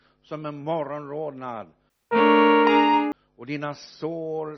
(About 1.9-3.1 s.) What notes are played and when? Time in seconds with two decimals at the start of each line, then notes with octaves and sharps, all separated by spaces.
2.12 A3 D4 A#4 C#5
2.67 D4 G#4 A#5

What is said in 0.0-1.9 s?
som en morgonrodnad